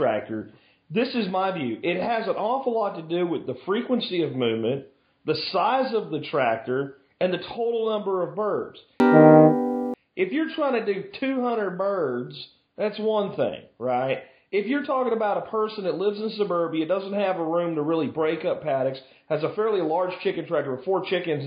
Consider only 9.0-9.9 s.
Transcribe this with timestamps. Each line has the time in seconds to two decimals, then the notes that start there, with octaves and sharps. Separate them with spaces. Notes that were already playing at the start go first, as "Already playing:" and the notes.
Already playing: B3 D4 G4 A#4
9.13 D#3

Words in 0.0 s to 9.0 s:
tractor, this is my view. It has an awful lot to do with the frequency of movement, the size of the tractor, and the total number of birds.